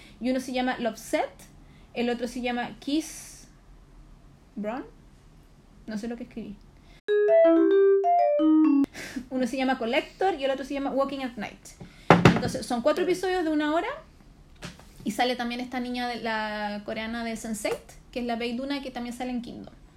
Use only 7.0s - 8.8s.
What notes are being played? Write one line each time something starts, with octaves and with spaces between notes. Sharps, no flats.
G#4
E5
E4
G4
G4
F5
D5
D#4
C#4